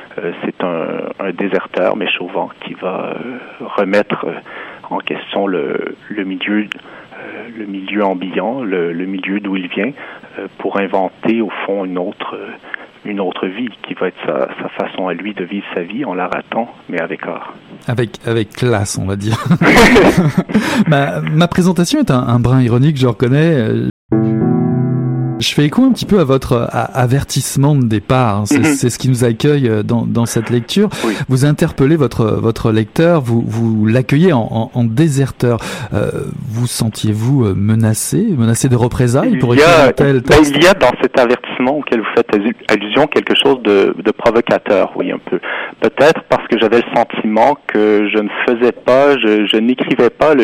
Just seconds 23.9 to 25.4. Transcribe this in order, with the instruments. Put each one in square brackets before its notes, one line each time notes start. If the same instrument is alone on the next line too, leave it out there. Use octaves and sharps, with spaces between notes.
[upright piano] A2 [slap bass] C3
[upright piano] B2 [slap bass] E3
[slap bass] C3